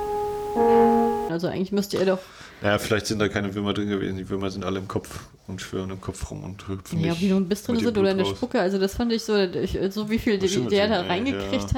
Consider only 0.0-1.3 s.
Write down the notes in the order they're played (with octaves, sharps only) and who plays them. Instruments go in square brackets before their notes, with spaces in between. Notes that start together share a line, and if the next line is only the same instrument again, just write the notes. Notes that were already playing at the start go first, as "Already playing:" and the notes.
Already playing: [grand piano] G#4 G#5
[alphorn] A#3 [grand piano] G#4 G#5